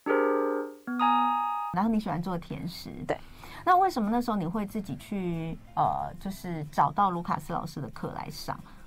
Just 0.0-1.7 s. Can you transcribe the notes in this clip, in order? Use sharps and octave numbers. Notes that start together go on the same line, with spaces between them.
D4 G4 G#4 A#4 C5
B3
G#5 A#5 D#6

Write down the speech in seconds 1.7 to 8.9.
然后你喜欢做甜食，对。那为什么那时候你会自己去呃，就是找到卢卡斯老师的课来上？